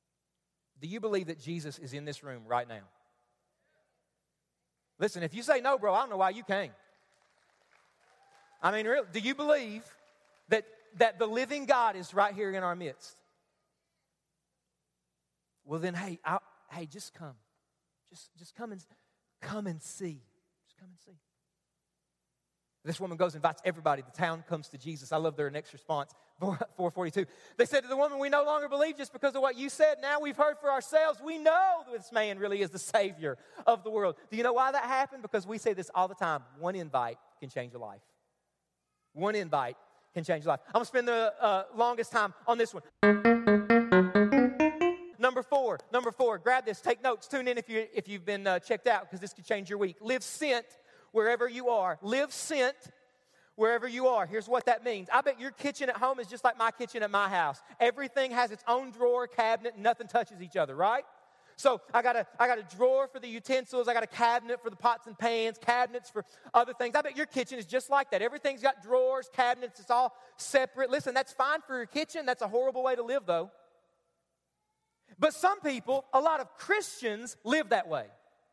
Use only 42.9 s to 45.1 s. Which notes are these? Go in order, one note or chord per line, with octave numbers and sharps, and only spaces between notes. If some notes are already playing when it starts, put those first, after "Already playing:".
G#3
A#3
G#3
A#3
F#3
G#3
C#4
B3
D#4
F4